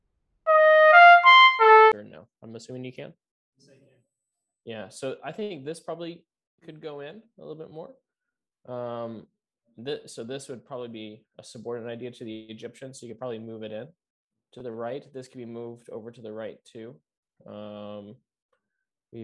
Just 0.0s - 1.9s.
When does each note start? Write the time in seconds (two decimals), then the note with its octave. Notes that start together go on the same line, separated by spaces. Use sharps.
0.48 D#5
0.93 F5
1.25 C6
1.60 A4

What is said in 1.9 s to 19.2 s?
or no? I'm assuming you can. Yeah. So I think this probably could go in a little bit more. Um, this, so this would probably be a subordinate idea to the Egyptians. So you could probably move it in to the right. This could be moved over to the right too. Um, be